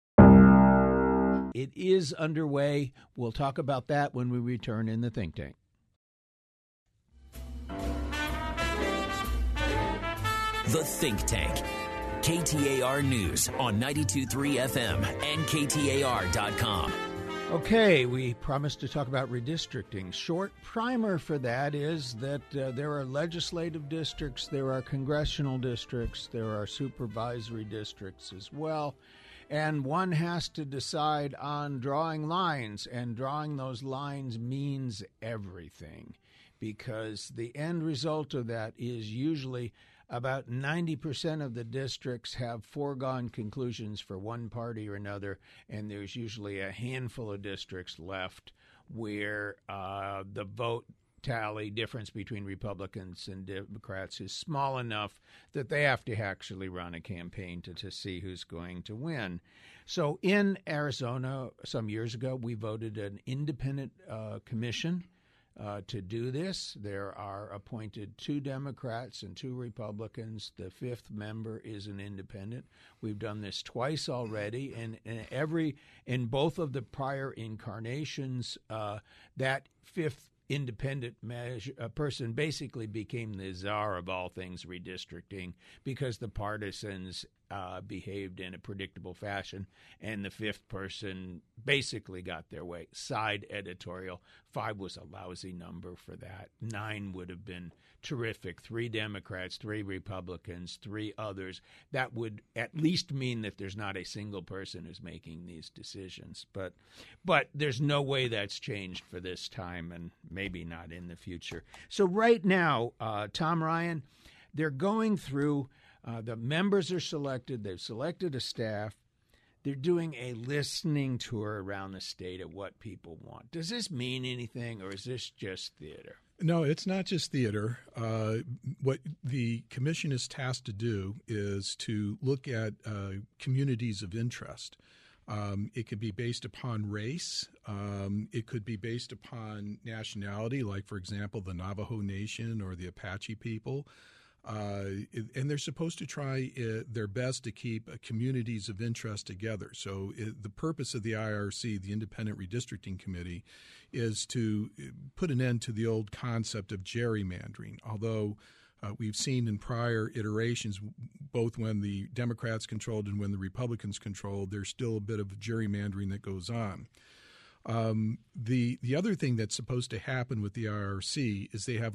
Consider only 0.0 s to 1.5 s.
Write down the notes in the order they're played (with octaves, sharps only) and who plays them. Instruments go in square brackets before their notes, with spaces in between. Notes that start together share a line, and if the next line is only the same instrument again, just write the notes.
[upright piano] C2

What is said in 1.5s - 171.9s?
It is underway. We'll talk about that when we return in the think tank. The Think Tank. KTAR News on 923 FM and KTAR.com. Okay, we promised to talk about redistricting. Short primer for that is that uh, there are legislative districts, there are congressional districts, there are supervisory districts as well. And one has to decide on drawing lines, and drawing those lines means everything because the end result of that is usually about 90% of the districts have foregone conclusions for one party or another, and there's usually a handful of districts left where uh, the vote tally difference between Republicans and Democrats is small enough that they have to actually run a campaign to, to see who's going to win. So in Arizona, some years ago, we voted an independent uh, commission uh, to do this. There are appointed two Democrats and two Republicans. The fifth member is an independent. We've done this twice already, and, and every in both of the prior incarnations, uh, that fifth independent measure, a person basically became the czar of all things redistricting because the partisans uh, behaved in a predictable fashion, and the fifth person basically got their way. Side editorial five was a lousy number for that. Nine would have been terrific. Three Democrats, three Republicans, three others. That would at least mean that there's not a single person who's making these decisions. But, but there's no way that's changed for this time, and maybe not in the future. So right now, uh, Tom Ryan, they're going through uh, the members are selected, they've selected a staff. They're doing a listening tour around the state of what people want. Does this mean anything, or is this just theater? No, it's not just theater. Uh, what the commission is tasked to do is to look at uh, communities of interest. Um, it could be based upon race. Um, it could be based upon nationality, like, for example, the Navajo Nation or the Apache people. Uh, and they're supposed to try uh, their best to keep uh, communities of interest together. So, it, the purpose of the IRC, the Independent Redistricting Committee, is to uh, put an end to the old concept of gerrymandering. Although uh, we've seen in prior iterations, both when the Democrats controlled and when the Republicans controlled, there's still a bit of gerrymandering that goes on. Um, the the other thing that's supposed to happen with the IRC is they have